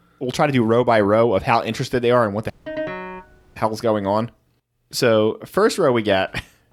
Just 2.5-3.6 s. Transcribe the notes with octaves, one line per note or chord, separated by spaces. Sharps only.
D#4
D#4
F#3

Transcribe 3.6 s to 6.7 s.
hell's going on. So, first row we got